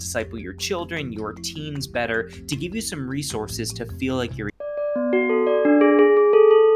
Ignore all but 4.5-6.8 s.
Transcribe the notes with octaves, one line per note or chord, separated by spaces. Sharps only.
D5
D5
B3
F#4
A4
D5
D4
G#4
G#4
G#4
A4
A4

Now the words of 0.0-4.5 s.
disciple your children, your teens better, to give you some resources to feel like you're